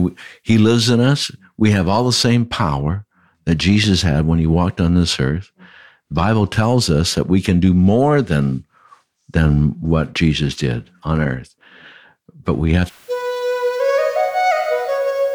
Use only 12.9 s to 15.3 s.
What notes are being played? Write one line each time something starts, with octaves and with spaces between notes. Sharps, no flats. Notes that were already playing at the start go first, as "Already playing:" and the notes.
B4
C#5
D#5
F#5
F#5
D#5
B4
C#5
C#5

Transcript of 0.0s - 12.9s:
we, he lives in us. We have all the same power that Jesus had when he walked on this earth. The Bible tells us that we can do more than, than what Jesus did on earth. But we have